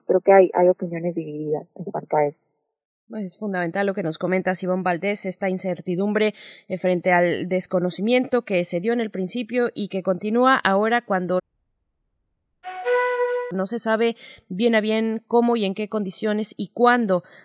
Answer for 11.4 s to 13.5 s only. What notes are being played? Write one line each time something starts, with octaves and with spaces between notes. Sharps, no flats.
F#5
B4
B4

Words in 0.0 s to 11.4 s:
Creo que hay, hay opiniones divididas en cuanto a eso. Es fundamental lo que nos comenta Simón Valdés, esta incertidumbre eh, frente al desconocimiento que se dio en el principio y que continúa ahora cuando